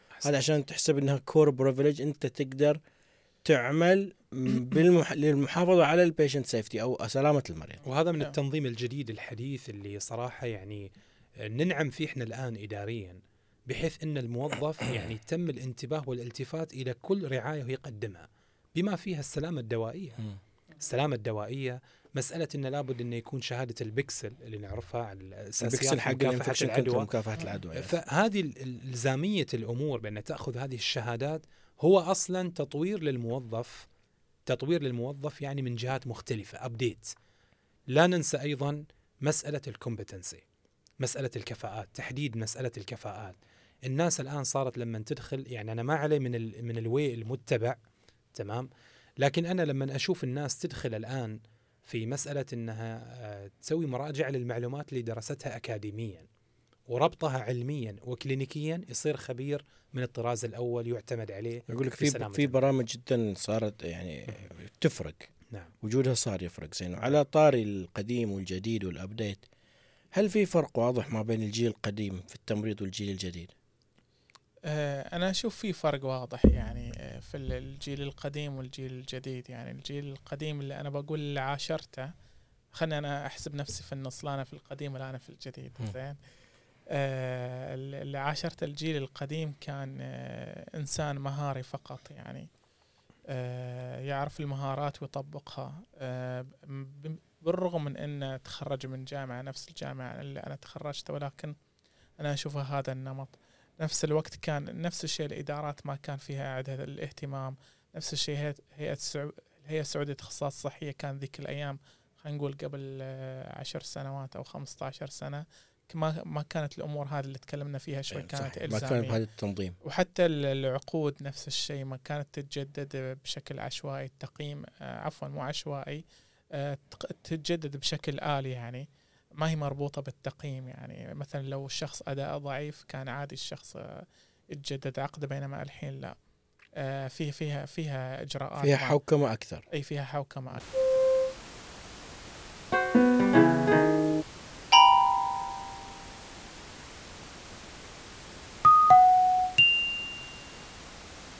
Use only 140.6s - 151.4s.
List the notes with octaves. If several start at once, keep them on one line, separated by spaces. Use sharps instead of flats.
C5
F#4 C5
B3
G3
C#3 E3 C#4
D#3 G#4
G5 A#5 B5
D#6
F#5
F7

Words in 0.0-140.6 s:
هذا عشان تحسب إنها core privilege أنت تقدر تعمل بالمح... للمحافظة على ال patient safety أو سلامة المريض وهذا من نعم. التنظيم الجديد الحديث اللي صراحة يعني ننعم فيه إحنا الآن اداريا بحيث إن الموظف يعني تم الانتباه والالتفات إلى كل رعاية يقدمها بما فيها السلامة الدوائية. السلامة الدوائية مسألة إنه لابد إنه يكون شهادة ال BICSL اللي نعرفها على ال BICSL حق مكافحة ال infection العدوى. مكافحة العدوى يعني. فهذه ال- ال- الزامية الأمور بأن تأخذ هذه الشهادات هو أصلا تطوير للموظف تطوير للموظف يعني من جهات مختلفة update لا ننسى أيضا مسألة ال competency مسألة الكفاءات تحديد مسألة الكفاءات. الناس الآن صارت لما تدخل يعني أنا ما علي من ال من ال way المتبع تمام؟ لكن أنا لما أشوف الناس تدخل الآن في مسألة إنها آه، تسوي مراجعه للمعلومات اللي درستها اكاديميا وربطها علميا وكلينيكيا يصير خبير من الطراز الأول يعتمد عليه يقول لك في في في. برامج جدا صارت يعني تفرق. نعم. وجودها صار يفرق زين. وعلى طاري القديم والجديد والابديت هل في فرق واضح ما بين الجيل القديم في التمريض والجيل الجديد؟ آه، أنا أشوف في فرق واضح يعني آه، في ال- الجيل القديم والجيل الجديد. يعني الجيل القديم اللي أنا بقول اللي عاشرته خلني أنا أحسب نفسي في النص لا أنا في القديم ولا أنا في الجديد. زين؟ آه، اللي عاشرت الجيل القديم كان آه، إنسان مهاري فقط يعني. آه، يعرف المهارات ويطبقها. بالرغم من أنه تخرج من جامعة نفس الجامعة اللي أنا تخرجت ولكن أنا أشوفها هذا النمط. نفس الوقت كان نفس الشيء الإدارات ما كان فيها عندها الاهتمام نفس الشيء هيئة السعو... الهيئه السعوديه للتخصصات الصحيه كان ذيك الأيام خلينا نقول قبل آه، عشر سنوات أو 15 سنة. ما ما كانت الأمور هذه اللي تكلمنا فيها شوي صح. كانت ما كان بهذا التنظيم. وحتى ال- العقود نفس الشيء ما كانت تتجدد بشكل عشوائي التقييم آه، عفوا مو عشوائي آه، تتجدد بشكل آلي يعني. ما هي مربوطة بالتقييم يعني. مثلا لو الشخص أداء ضعيف كان عادي الشخص يتجدد عقده بينما الحين لا. آه، فيها فيها فيها إجراءات فيها حوكمة أكثر. إي فيها حوكمة نعم.